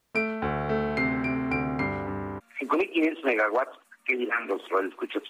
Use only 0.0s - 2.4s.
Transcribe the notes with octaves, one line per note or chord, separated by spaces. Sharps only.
A3 D7
D2
A3
C3 C7
C3 D7
D2 D7
G2 C7
G2